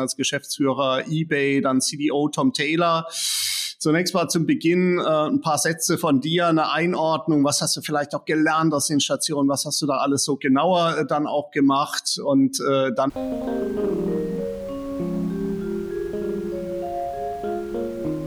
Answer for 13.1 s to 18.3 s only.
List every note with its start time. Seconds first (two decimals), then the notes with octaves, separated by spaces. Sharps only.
13.16 C4 D#5
13.32 A#3
13.41 C4
13.47 A#3 G4
13.62 G#3
13.77 G#3 D#4
13.84 G3
13.91 F3
13.98 G3
14.08 A#4
14.38 C#5
14.69 C#4
15.00 F3 G#3
15.30 G4
15.61 F4
15.91 G#4
16.13 G#3
16.21 G3 F4
16.52 C#5
16.82 F5
17.13 G#4
17.43 G#3 F4
17.74 A#3 C#5
18.05 D#3 C4